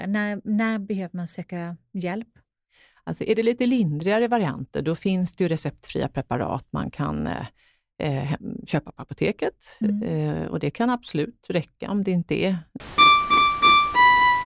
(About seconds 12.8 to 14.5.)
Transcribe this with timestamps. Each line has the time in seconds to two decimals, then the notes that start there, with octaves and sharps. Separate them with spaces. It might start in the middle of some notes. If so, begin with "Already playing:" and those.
12.98 D6
13.31 D6
13.63 D6
13.96 B5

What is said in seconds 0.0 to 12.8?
När, när behöver man söka hjälp? Alltså är det lite lindrigare varianter, då finns det ju receptfria preparat man kan eh, eh, köpa på apoteket. Mm. Eh, och det kan absolut räcka om det inte är